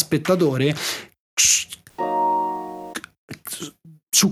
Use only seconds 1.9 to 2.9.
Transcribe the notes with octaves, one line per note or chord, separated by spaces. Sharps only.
F#3 A#3 D#4 A#5